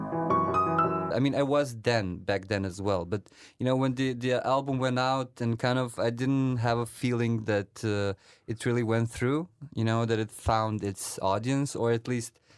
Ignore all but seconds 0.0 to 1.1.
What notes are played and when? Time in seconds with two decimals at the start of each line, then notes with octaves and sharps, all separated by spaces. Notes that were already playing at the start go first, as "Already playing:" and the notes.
Already playing: G#1
0.12 E3
0.30 F#2 C#6
0.48 F#2
0.54 D#6
0.66 E3
0.78 E6
0.84 F#2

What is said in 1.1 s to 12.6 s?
I mean, I was then back then as well, but you know when the the album went out and kind of I didn't have a feeling that uh, it really went through. You know that it found its audience, or at least